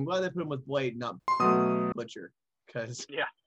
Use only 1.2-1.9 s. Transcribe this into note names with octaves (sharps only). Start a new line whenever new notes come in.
C6
B2 F#3 A3 D#6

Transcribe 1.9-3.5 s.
Butcher, because Yeah.